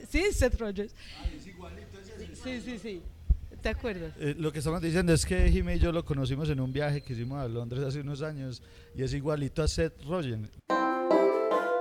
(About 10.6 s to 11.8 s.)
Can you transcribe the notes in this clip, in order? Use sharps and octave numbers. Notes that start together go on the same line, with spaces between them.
C4 E4
F4
E4 G4
A4
F4 B4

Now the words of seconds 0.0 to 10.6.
Sí, Seth Rogers. Ah, es igualito ese. Sí, sí, sí. ¿Te acuerdas? Eh, lo que estamos diciendo es que Jimmy y yo lo conocimos en un viaje que hicimos a Londres hace unos años y es igualito a Seth Rogen.